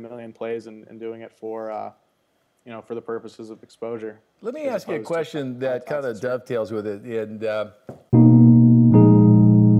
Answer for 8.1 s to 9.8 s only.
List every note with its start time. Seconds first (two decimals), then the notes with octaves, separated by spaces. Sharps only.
8.13 B2 A#3 D#4
8.91 A#2 F3 G#3 D#4 G#4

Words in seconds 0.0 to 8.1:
million plays and, and doing it for, uh, you know, for the purposes of exposure. Let me ask you a question that kind of dovetails with it, and uh,